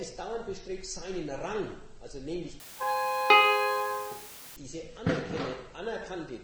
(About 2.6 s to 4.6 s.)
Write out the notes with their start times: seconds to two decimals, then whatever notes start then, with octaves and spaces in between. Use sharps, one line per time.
2.81 C5 G#5
3.30 G#4